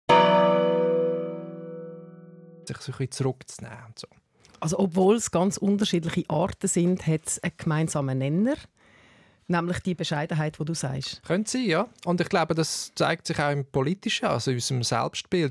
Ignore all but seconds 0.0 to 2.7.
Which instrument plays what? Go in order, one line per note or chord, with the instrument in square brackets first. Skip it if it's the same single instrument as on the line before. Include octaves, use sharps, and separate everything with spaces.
[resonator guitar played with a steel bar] E3 F#3 B3 B4 D5